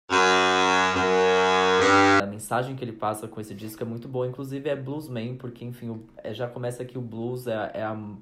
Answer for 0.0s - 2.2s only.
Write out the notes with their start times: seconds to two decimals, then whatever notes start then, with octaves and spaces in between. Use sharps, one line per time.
0.10 F#2
0.95 F#2
1.79 G2